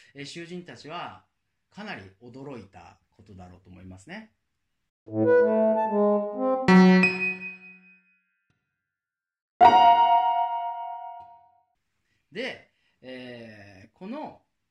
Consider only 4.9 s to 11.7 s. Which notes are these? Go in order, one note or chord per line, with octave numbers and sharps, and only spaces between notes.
A2
B4
A3
A5
G#3
C4
F#3
D#7
F5 F#5 A#5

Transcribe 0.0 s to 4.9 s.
え囚人たちはかなり驚いたことだろうと思いますね。